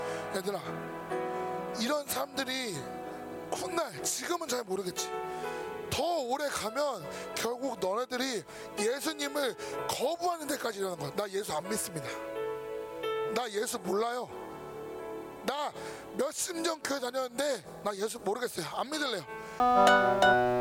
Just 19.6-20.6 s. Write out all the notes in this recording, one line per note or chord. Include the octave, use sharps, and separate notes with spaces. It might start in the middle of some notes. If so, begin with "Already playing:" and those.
Already playing: B3
G3
F#5
B2
B2 F#5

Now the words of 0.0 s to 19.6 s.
얘들아, 이런 사람들이 훗날 지금은 잘 모르겠지. 더 오래 가면 결국 너네들이 예수님을 거부하는 데까지 이르는 거야. 나 예수 안 믿습니다. 나 예수 몰라요. 나 몇십 년 교회 다녔는데 나 예수 모르겠어요. 안 믿을래요.